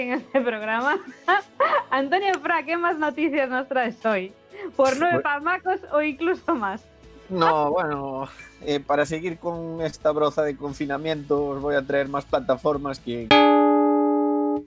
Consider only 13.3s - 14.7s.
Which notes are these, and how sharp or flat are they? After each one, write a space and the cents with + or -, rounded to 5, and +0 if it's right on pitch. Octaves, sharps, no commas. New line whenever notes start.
D4 +0 G#4 +0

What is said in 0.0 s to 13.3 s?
en este programa. Antonio Fra, ¿qué más noticias nos traes hoy? ¿Por nueve pavacos o incluso más? No, bueno, eh, para seguir con esta broza de confinamiento os voy a traer más plataformas que,